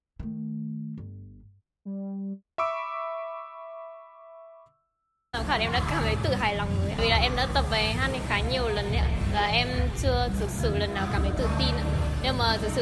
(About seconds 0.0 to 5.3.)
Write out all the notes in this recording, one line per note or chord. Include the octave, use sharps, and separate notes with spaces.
D#3 A3
G1
G3
E5 B5 C#6 D6 E6 D7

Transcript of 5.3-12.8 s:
giám khảo em đã cảm thấy tự hài lòng rồi vì là em đã tập về hát khá nhiều lần ấy và em chưa thực sự lần nào cảm thấy tự tin nhưng mà thực sự